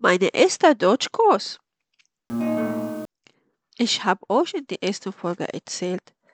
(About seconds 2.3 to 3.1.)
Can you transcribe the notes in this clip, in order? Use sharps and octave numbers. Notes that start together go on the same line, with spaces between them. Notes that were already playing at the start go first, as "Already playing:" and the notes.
Already playing: A#2
D#4
A3